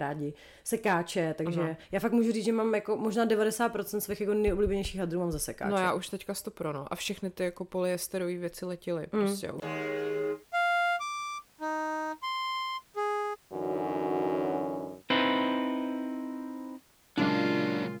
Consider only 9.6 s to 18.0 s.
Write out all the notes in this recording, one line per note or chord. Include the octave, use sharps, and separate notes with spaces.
D#2 G#3
F5
D6
D#4
C6
G#4
F#2 D3 E3 C#4 D#4 F#4
C4 D#4 E4 B4 C5
A#2 C#3 F#3 G#3 A#3 D4 F4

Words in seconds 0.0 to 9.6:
rádi sekáče, takže Aha. já fakt můžu říct, že mám jako možná 90% svých jako nejoblíbenějších hadrů mám za sekáče. No já už teďka stopro, no. A všechny ty jako polyesterové věci letěly, mm. prostě mm.